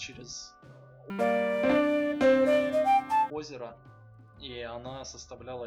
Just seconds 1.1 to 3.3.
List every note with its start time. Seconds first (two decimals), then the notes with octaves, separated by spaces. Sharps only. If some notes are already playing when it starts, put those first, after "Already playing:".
Already playing: G3
1.19 A#3 D5
1.63 C4
1.70 D4
2.20 C4 C5 D5
2.45 D5
2.72 D#5
2.84 G5
3.09 A5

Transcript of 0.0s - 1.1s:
через э,